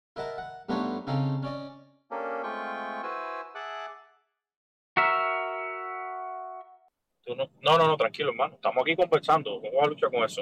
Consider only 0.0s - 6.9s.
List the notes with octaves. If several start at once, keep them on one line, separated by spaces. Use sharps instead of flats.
E4 A#4 D#5 F#5 A5 A#5
F#5
G2 A3 B3 D#4 C5 C#5
C#3 C4 C#4 D#4 A4
C#4 D5 D#5
A#3 C#4 D4 G4 A4 A#4
G#3 A3 C4 F4 G5 C#6
E4 F#4 B4 C5 G#5 E6
G#4 E5 F#5 A5 D6 F#6
F#4 A#4 E5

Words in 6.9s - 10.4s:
no... no, no, tranquilo, hermano. Estamos aquí conversando. Vamos a luchar con eso.